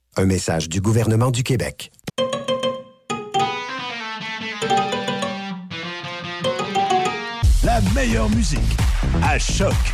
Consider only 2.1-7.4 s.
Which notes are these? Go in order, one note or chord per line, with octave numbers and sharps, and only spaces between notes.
C5
C#5
C5
C5
G#4
G4
B3 G#4
C4
B3
A#3
A3
A3
A3
G#3
G3 A4
G4
G#4
B4
B4
C#5
E3
F3
F3
F3
F#3 C5
G#4
G3
G3 G4
G#3
F#4
A3
A#3 G#4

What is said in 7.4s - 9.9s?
La meilleure musique. À Choc